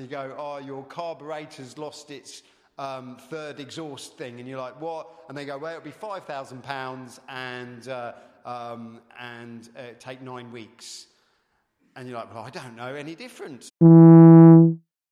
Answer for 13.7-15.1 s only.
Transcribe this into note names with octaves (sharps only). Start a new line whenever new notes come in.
E3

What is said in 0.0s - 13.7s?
you go, oh, your carburetor's lost its um, third exhaust thing, and you're like, what? And they go, well, it'll be £5,000 and, uh, um, and uh, take nine weeks. And you're like, well, I don't know any difference,